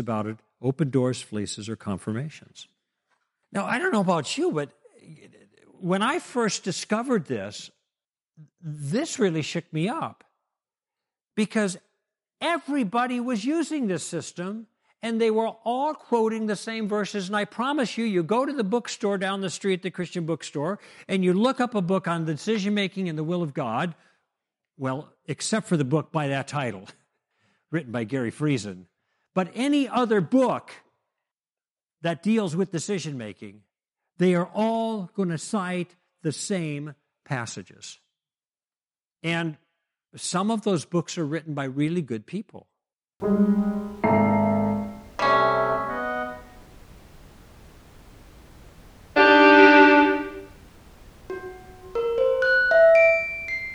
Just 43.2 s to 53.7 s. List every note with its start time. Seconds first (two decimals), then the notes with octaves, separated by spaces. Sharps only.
43.22 G3 G#3
44.04 G#1 A3 A#3 A#5 C7
45.19 C3 G3 A3 C#4 E5
45.88 B3 D#5 F#5
49.17 D4 D#4 G4
51.30 F#4
51.95 A#4
52.18 C5
52.42 F#6
52.71 E5
52.95 D7
53.48 C7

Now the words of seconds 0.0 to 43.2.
about it, open doors, fleeces, or confirmations. Now, I don't know about you, but when I first discovered this, this really shook me up because everybody was using this system and they were all quoting the same verses. And I promise you, you go to the bookstore down the street, the Christian bookstore, and you look up a book on decision making and the will of God, well, except for the book by that title, written by Garry Friesen. But any other book that deals with decision making, they are all going to cite the same passages. And some of those books are written by really good people.